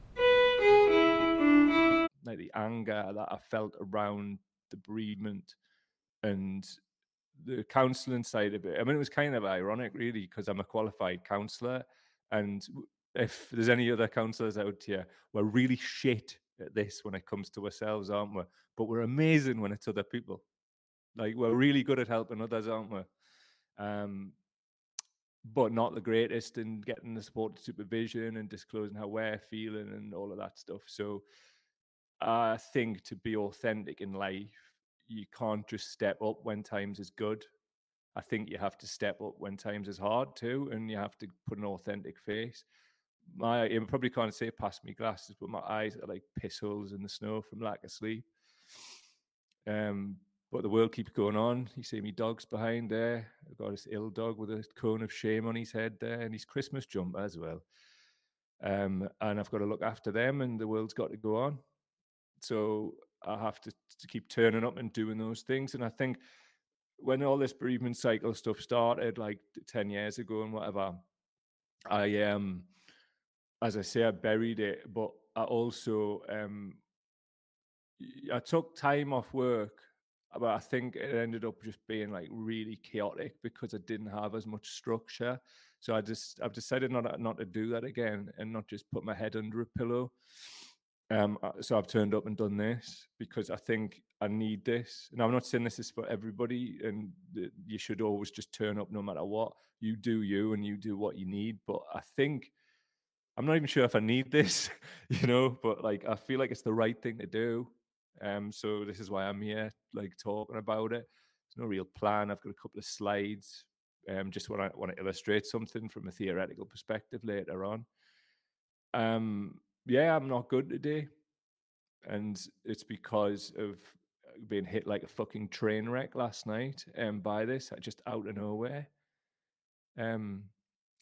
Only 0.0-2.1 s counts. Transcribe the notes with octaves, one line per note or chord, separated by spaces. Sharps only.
B4
G#4
E4
D4
E4